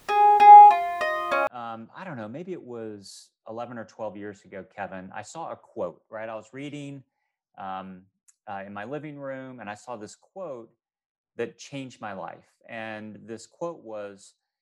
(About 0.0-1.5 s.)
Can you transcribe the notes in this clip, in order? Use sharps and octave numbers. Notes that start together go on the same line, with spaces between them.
G#4
G#4
F4
D#5
C#4